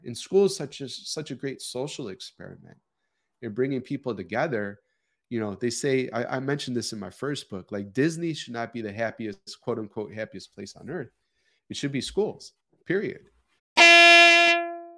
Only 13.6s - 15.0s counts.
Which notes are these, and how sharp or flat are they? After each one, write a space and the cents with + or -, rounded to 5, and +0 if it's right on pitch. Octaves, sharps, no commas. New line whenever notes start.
F4 -40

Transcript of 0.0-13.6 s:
In school is such a such a great social experiment. In bringing people together. You know they say I, I, mentioned this in my first book like disney should not be the happiest quote unquote happiest place on earth. It should be schools period.